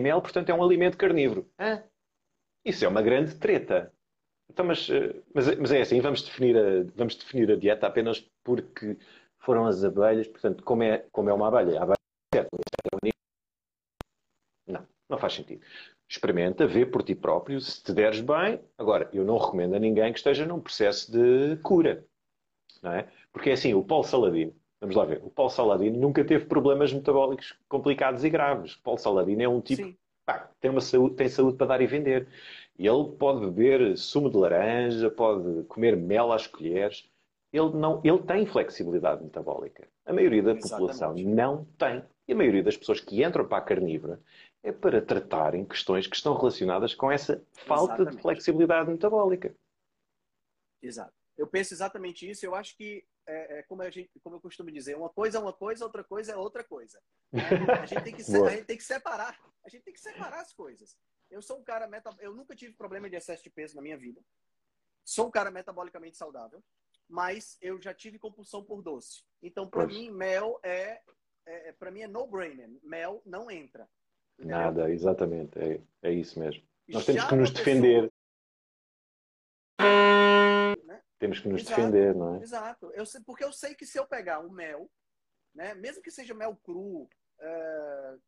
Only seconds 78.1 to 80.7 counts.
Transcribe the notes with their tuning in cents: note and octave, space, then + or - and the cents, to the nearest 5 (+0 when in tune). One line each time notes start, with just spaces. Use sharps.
G#3 -35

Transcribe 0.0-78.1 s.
mel, portanto é um alimento carnívoro. Ah, isso é uma grande treta. Então, mas, eh, mas, mas é assim, vamos definir, a, vamos definir a dieta apenas porque foram as abelhas, portanto, como é, como é uma abelha, a abelha é não, não faz sentido. Experimenta, vê por ti próprio, se te deres bem. Agora, eu não recomendo a ninguém que esteja num processo de cura. Não é? Porque é assim, o Paulo Saladino, vamos lá ver, o Paulo Saladino nunca teve problemas metabólicos complicados e graves. O Paulo Saladino é um tipo pá, tem, uma saúde, tem saúde para dar e vender. E ele pode beber sumo de laranja, pode comer mel às colheres. Ele, não, ele tem flexibilidade metabólica. A maioria da Exatamente. população não tem. E a maioria das pessoas que entram para a carnívora é para tratarem questões que estão relacionadas com essa falta exatamente. de flexibilidade metabólica. Exato. Eu penso exatamente isso. Eu acho que, é, é, como, a gente, como eu costumo dizer, uma coisa é uma coisa, outra coisa é outra coisa. Né? A, gente tem que, a gente tem que separar. A gente tem que separar as coisas. Eu sou um cara meta... Eu nunca tive problema de excesso de peso na minha vida. Sou um cara metabolicamente saudável, mas eu já tive compulsão por doce. Então, para mim, mel é, é, é para mim é no brainer. Mel não entra. Nada, exatamente. É, é isso mesmo. Nós temos que nos defender.